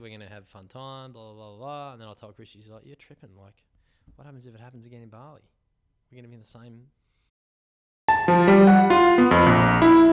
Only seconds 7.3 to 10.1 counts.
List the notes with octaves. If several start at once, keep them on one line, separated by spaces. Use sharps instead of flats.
A5
F3
G3
F#5
F4
B3
F2
A#1
E4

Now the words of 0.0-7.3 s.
We're going to have a fun time, blah, blah, blah, blah. And then I told Chris, she's like, you're tripping. Like, what happens if it happens again in Bali? We're going to be in the same